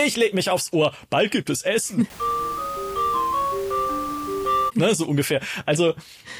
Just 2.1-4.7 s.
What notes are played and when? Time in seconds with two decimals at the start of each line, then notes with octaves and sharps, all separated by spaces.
2.20 A#4 D6
2.39 E4
2.57 C#5 D#6
2.76 G4
2.96 A#4 D6
3.14 E4 C6
3.32 C#5 C#6
3.52 G4
3.70 C5 D6
3.89 D4
4.08 D4
4.27 G4
4.45 C5 D6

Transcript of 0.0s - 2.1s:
Ich leg mich aufs Ohr. Bald gibt es Essen.